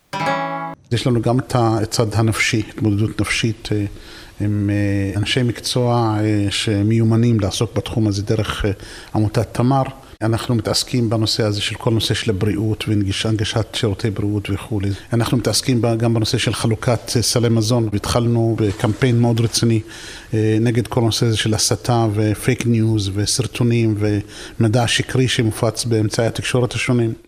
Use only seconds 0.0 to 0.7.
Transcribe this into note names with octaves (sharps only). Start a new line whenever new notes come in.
G3
E3
C#4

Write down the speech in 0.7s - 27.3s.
יש לנו גם את הצד הנפשי, התמודדות נפשית אה, עם אה, אנשי מקצוע אה, שמיומנים לעסוק בתחום הזה דרך עמותת תמר. אנחנו מתעסקים בנושא הזה של כל נושא של הבריאות והנגשת שירותי בריאות וכולי. אנחנו מתעסקים גם בנושא של חלוקת סלי מזון והתחלנו בקמפיין מאוד רציני נגד כל הנושא הזה של הסתה ופייק ניוז וסרטונים ומידע שקרי שמופץ באמצעי התקשורת השונים.